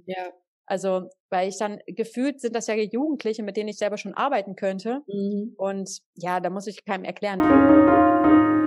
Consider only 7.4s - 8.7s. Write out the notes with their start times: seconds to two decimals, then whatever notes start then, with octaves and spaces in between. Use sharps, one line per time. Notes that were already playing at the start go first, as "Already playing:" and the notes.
Already playing: D#4 F4
7.50 C#4
7.69 D#4
7.87 F4
8.24 D#4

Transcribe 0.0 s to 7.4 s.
Ja. Also, weil ich dann gefühlt sind das ja Jugendliche, mit denen ich selber schon arbeiten könnte. Mhm. Und ja, da muss ich keinem erklären.